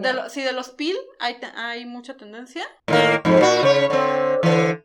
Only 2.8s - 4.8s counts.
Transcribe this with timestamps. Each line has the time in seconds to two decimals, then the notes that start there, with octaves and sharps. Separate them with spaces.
2.88 A2 D#3 A#3
3.25 F2 G#2
3.41 A#2 F#4
3.63 C#3 C#5
3.90 D3 C4
4.43 D3 E3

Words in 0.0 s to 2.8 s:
De lo- sí, de los pil hay, hay mucha tendencia